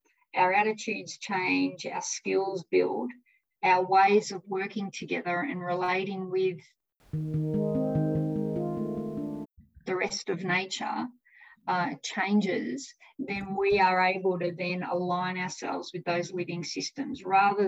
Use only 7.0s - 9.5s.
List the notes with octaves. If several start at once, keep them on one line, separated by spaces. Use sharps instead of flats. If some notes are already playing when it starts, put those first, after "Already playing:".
D#3
D#3
G#3
C4
D#3
D#3
G#3
F4
A3
A3
D4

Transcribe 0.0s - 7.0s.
our attitudes change, our skills build, our ways of working together and relating with